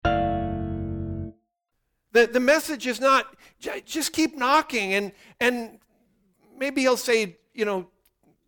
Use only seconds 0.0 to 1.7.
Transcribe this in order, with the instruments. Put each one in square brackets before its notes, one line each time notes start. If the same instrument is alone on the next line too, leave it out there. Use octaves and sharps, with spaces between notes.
[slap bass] F#1 E2 [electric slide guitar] A3 E4 D5 [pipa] F5